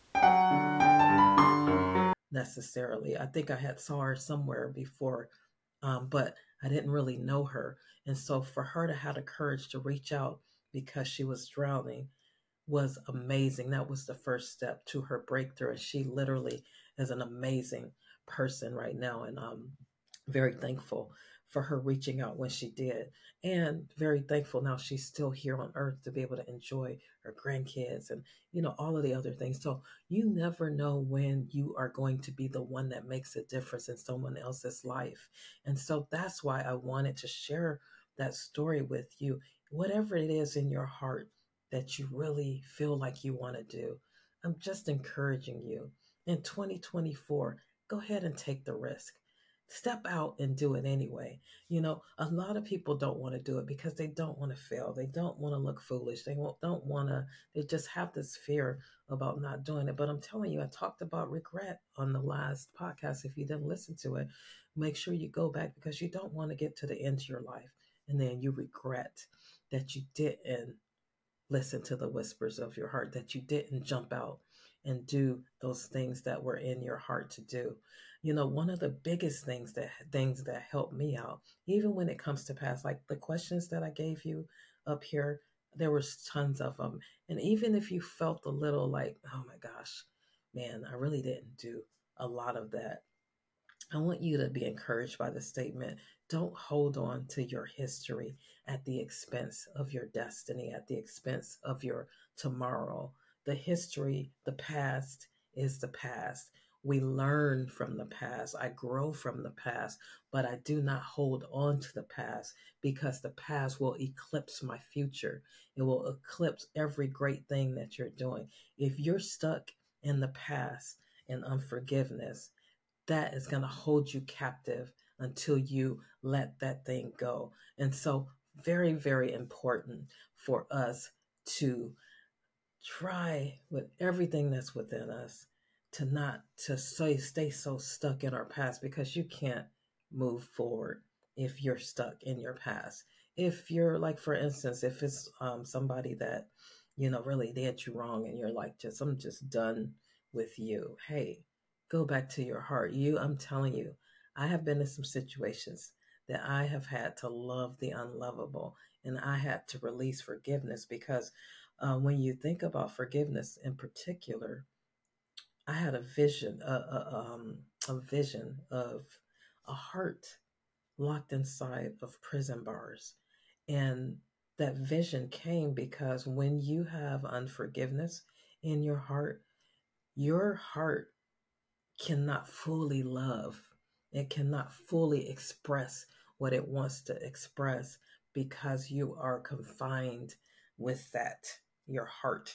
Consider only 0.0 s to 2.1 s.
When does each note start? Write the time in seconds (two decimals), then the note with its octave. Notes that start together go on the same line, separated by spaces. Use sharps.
0.15 G5
0.23 F#3 F#5
0.51 D3
0.80 D3 G5
0.99 A5
1.09 G2
1.18 B5
1.37 D3 C6
1.67 F#2
1.95 F#3